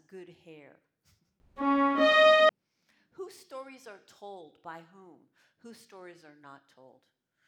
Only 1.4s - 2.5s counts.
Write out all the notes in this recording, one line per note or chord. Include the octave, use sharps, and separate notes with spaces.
C#4
D#5